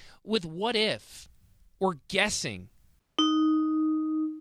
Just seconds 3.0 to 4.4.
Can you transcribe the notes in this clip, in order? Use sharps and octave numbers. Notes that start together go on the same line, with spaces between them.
D#4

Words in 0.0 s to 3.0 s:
with what if or guessing